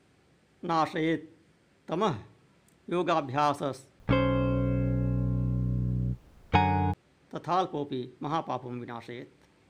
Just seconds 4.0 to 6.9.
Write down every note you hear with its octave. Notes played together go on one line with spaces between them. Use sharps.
B1 C#4 C5
F#2 D3 F#3 F#5 G#5 A#5